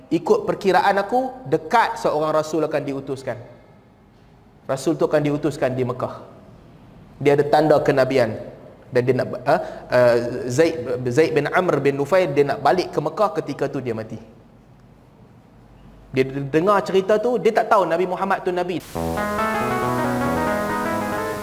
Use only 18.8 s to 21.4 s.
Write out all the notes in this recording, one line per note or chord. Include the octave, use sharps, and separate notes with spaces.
E2
G#3
A3 A4
G#4
B2
F#4
B2
E4
D#4
B3 C#4
E2 C#4
D#4
G#3
B3 D#4
E4
G#2
G#4
G#3
A4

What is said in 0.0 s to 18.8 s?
ikut perkiraan aku dekat seorang rasul akan diutuskan. Rasul tu akan diutuskan di Mekah. Dia ada tanda kenabian dan dia nak uh, Zaid Zaid bin Amr bin Nufail dia nak balik ke Mekah ketika tu dia mati. Dia dengar cerita tu dia tak tahu Nabi Muhammad tu Nabi.